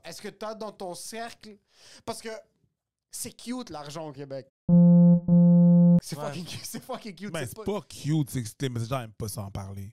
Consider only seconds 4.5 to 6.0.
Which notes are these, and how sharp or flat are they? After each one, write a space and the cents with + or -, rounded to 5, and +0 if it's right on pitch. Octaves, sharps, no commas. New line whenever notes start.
F3 -10
F3 -10